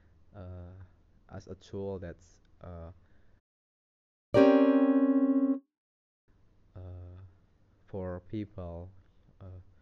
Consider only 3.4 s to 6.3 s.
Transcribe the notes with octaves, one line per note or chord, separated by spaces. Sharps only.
C4 C#4 G4 A#4 D5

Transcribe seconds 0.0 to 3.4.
uh, as a tool that's uh,